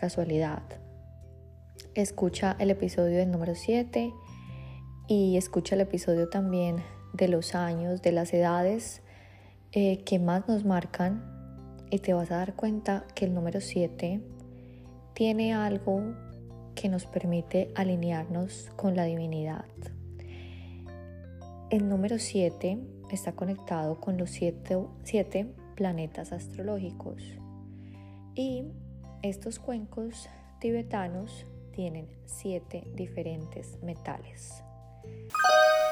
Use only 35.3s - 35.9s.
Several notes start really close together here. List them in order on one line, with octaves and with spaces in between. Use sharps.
D#6 G6 F#5 D#5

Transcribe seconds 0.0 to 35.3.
casualidad. Escucha el episodio del número 7 y escucha el episodio también de los años, de las edades eh, que más nos marcan y te vas a dar cuenta que el número 7 tiene algo que nos permite alinearnos con la divinidad. El número 7 está conectado con los 7 planetas astrológicos y estos cuencos tibetanos tienen 7 diferentes metales.